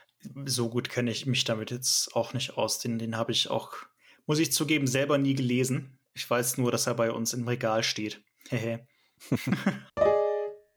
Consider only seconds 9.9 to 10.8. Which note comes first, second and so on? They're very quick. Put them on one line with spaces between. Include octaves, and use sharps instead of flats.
D5 D#5 G#4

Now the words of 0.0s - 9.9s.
So gut kenne ich mich damit jetzt auch nicht aus. Den, den habe ich auch, muss ich zugeben, selber nie gelesen. Ich weiß nur, dass er bei uns im Regal steht. Hehe.